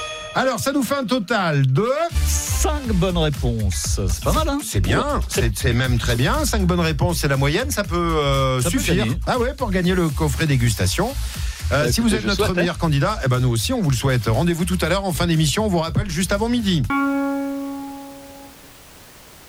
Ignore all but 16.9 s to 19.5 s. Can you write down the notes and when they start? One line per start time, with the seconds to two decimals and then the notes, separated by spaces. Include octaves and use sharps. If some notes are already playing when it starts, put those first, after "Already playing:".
Already playing: C#4